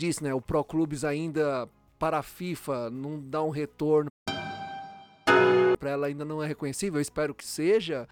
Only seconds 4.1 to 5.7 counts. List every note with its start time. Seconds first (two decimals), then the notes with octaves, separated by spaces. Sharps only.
4.28 G5
5.27 B2 F#3 F#4 G#4 F5